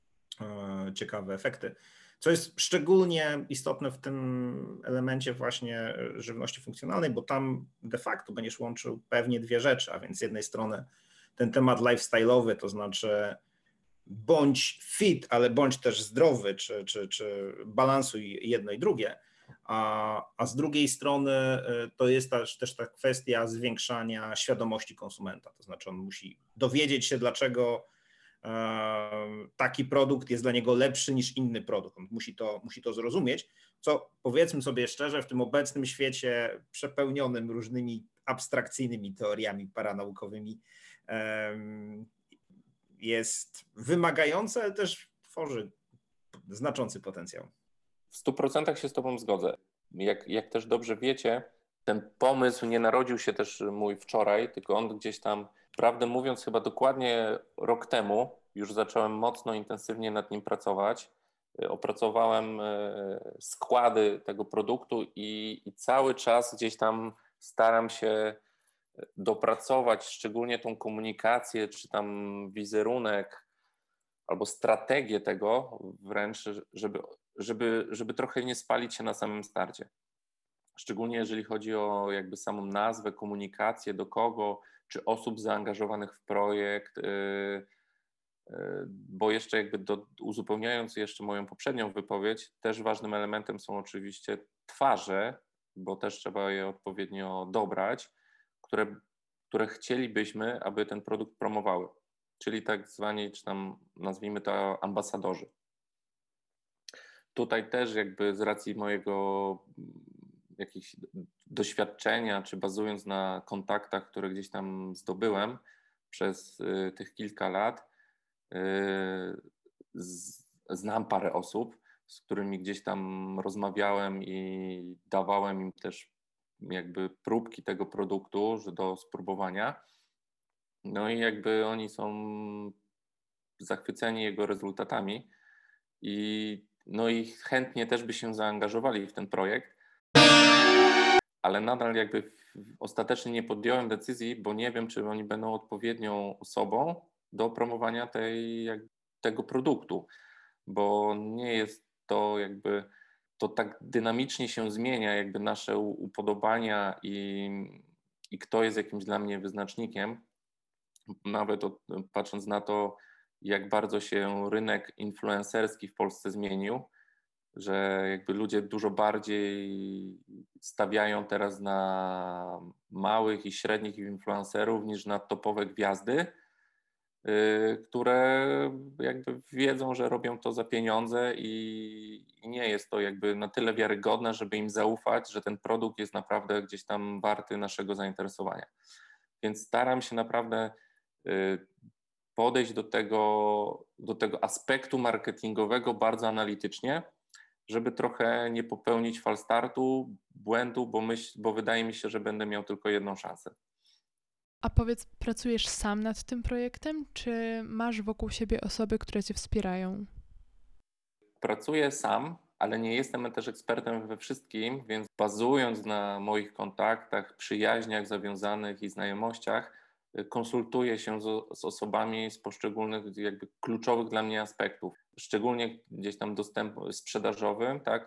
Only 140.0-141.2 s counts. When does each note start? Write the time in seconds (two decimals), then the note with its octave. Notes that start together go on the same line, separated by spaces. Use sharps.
140.15 A#3 D4 D#4 E6 G6 A6
140.53 F#4 F#5 G5